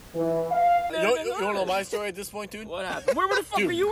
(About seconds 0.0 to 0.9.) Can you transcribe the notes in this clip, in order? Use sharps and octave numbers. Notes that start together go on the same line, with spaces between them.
E3
F5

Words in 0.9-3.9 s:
been You, you, been you wanna know my story at this point, dude? What happened? Where the fuck were you?